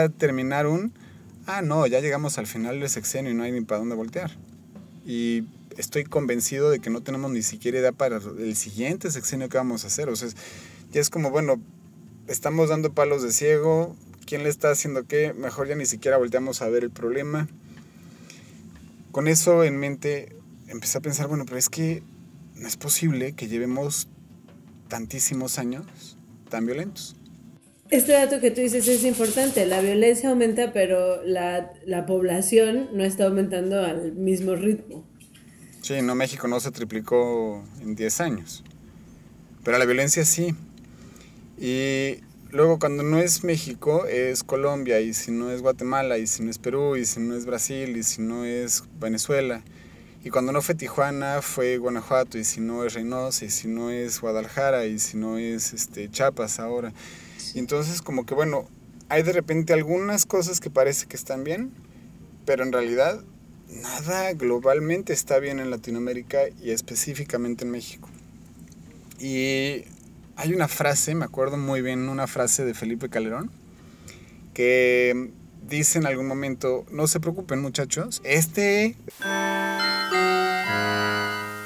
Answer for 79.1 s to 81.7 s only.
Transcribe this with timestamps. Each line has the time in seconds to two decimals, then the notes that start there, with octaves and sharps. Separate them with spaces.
79.22 G3 E4 A4 G6
79.80 E6 F6 A#6 C7
80.11 F#3 F#4 F#5 D#6 A#6 C7
80.67 G#2 F5 B5 F6 F#6 G#6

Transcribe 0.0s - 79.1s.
a terminar un, ah, no, ya llegamos al final del sexenio y no hay ni para dónde voltear. Y estoy convencido de que no tenemos ni siquiera idea para el siguiente sexenio que vamos a hacer. O sea, ya es como, bueno, estamos dando palos de ciego, quién le está haciendo qué, mejor ya ni siquiera volteamos a ver el problema. Con eso en mente empecé a pensar, bueno, pero es que no es posible que llevemos tantísimos años tan violentos. Este dato que tú dices es importante, la violencia aumenta, pero la, la población no está aumentando al mismo ritmo. Sí, no, México no se triplicó en 10 años, pero la violencia sí. Y luego cuando no es México es Colombia, y si no es Guatemala, y si no es Perú, y si no es Brasil, y si no es Venezuela. Y cuando no fue Tijuana fue Guanajuato, y si no es Reynosa, y si no es Guadalajara, y si no es este, Chiapas ahora. Y entonces como que bueno, hay de repente algunas cosas que parece que están bien, pero en realidad nada globalmente está bien en Latinoamérica y específicamente en México. Y hay una frase, me acuerdo muy bien, una frase de Felipe Calderón, que dice en algún momento, no se preocupen muchachos, este